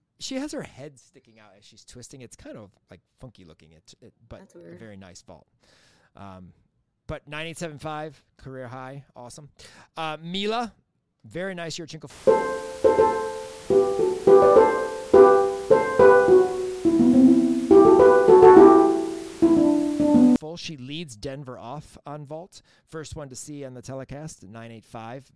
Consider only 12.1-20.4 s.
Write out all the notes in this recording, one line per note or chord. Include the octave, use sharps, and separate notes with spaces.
A4 C5
A4 C5
A4 C5
G4 B4
F#4 A4
G4 B4
B4 D5
A4 C5
G4 B4
A4 C5
G4 B4
F#4
E4
B3
C4
E4
E4 G4
F#4 A4
G4 B4
F#4 A4
F#4 A4
E4 G4
E4
D4
D4
B3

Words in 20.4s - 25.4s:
full. She leads Denver off on vault. First one to see on the telecast, 985.